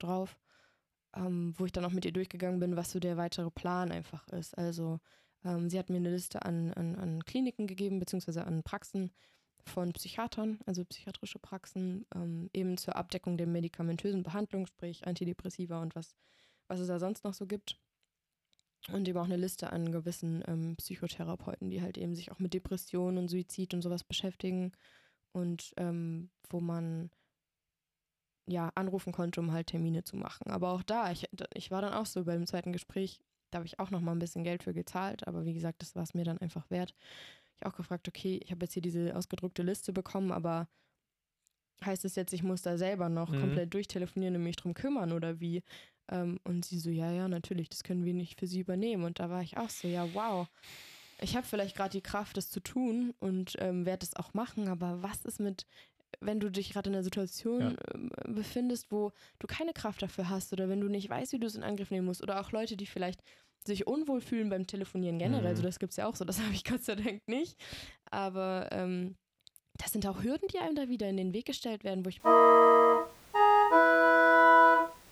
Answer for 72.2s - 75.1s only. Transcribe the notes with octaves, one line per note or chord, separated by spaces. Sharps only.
A#3 E4 D#5
G#4 A#5
E4 B4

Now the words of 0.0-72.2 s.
drauf, ähm, wo ich dann auch mit ihr durchgegangen bin, was so der weitere Plan einfach ist. Also ähm, sie hat mir eine Liste an, an, an Kliniken gegeben, beziehungsweise an Praxen, von Psychiatern, also psychiatrische Praxen, ähm, eben zur Abdeckung der medikamentösen Behandlung, sprich Antidepressiva und was, was es da sonst noch so gibt. Und eben auch eine Liste an gewissen ähm, Psychotherapeuten, die halt eben sich auch mit Depressionen und Suizid und sowas beschäftigen und ähm, wo man ja anrufen konnte, um halt Termine zu machen. Aber auch da, ich, ich war dann auch so beim zweiten Gespräch, da habe ich auch noch mal ein bisschen Geld für gezahlt, aber wie gesagt, das war es mir dann einfach wert ich auch gefragt, okay, ich habe jetzt hier diese ausgedruckte Liste bekommen, aber heißt es jetzt, ich muss da selber noch mhm. komplett durchtelefonieren und mich drum kümmern oder wie? Ähm, und sie so, ja, ja, natürlich, das können wir nicht für sie übernehmen. Und da war ich auch so, ja, wow. Ich habe vielleicht gerade die Kraft, das zu tun und ähm, werde das auch machen, aber was ist mit, wenn du dich gerade in einer Situation ja. äh, befindest, wo du keine Kraft dafür hast oder wenn du nicht weißt, wie du es in Angriff nehmen musst oder auch Leute, die vielleicht sich unwohl fühlen beim Telefonieren generell. Mhm. Also das gibt es ja auch so, das habe ich Gott sei Dank nicht. Aber ähm, das sind auch Hürden, die einem da wieder in den Weg gestellt werden, wo ich